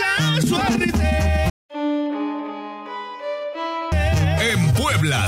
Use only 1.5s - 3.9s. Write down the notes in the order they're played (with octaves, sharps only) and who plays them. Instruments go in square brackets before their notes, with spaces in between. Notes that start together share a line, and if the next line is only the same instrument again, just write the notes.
[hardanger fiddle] D4
G#3
G#3
B4
D5
E4